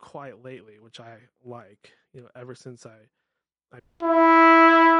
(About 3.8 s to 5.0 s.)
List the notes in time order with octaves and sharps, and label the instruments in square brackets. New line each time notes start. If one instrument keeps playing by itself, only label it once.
[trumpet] E4